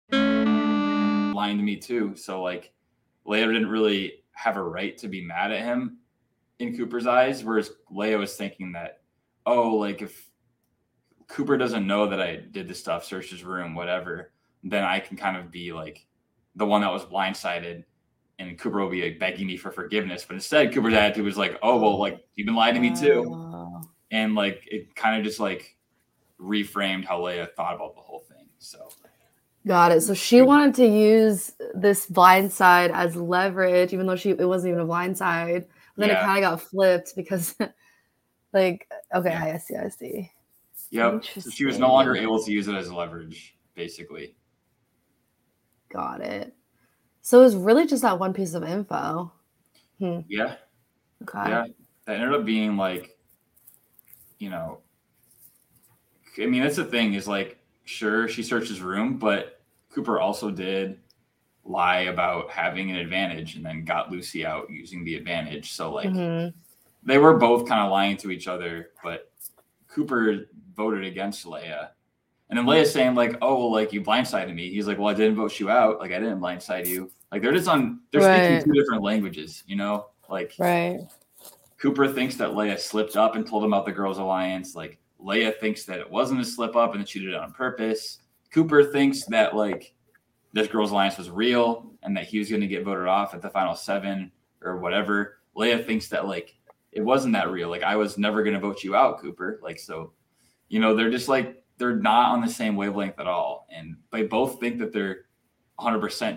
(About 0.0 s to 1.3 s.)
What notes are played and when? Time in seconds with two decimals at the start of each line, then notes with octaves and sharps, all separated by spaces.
0.12 A3 C#4
0.46 D4
0.80 G#3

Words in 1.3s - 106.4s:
lying to me too. So like Leia didn't really have a right to be mad at him in Cooper's eyes, whereas Leia was thinking that, oh, like if Cooper doesn't know that I did this stuff, searched his room, whatever, then I can kind of be like the one that was blindsided and Cooper will be like begging me for forgiveness. But instead, Cooper's attitude was like, oh, well, like you've been lying to me too. Oh. And like it kind of just like reframed how Leia thought about the whole thing. So Got it. So she wanted to use this blind side as leverage, even though she it wasn't even a blind side. Then it kind of got flipped because, like, okay, Yeah. I see, I see. Yep. So she was no longer able to use it as leverage, basically. Got it. So it was really just that one piece of info. Hmm. Yeah. Okay. Yeah. That ended up being like, you know, I mean, that's the thing is like, sure, she searched his room, but Cooper also did lie about having an advantage and then got Lucy out using the advantage. So, like, Mhm. they were both kind of lying to each other, but Cooper voted against Leia. And then Leia's saying, like, oh, well, like you blindsided me. He's like, well, I didn't vote you out. Like, I didn't blindside you. Like, they're just on, they're Right. speaking two different languages, you know? Like, Right. Cooper thinks that Leia slipped up and told him about the girls' alliance. Like, Leia thinks that it wasn't a slip up and that she did it on purpose. Cooper thinks that like this girls' alliance was real and that he was going to get voted off at the final seven or whatever. Leia thinks that like it wasn't that real. Like I was never going to vote you out, Cooper. Like so, you know, they're just like they're not on the same wavelength at all, and they both think that they're 100%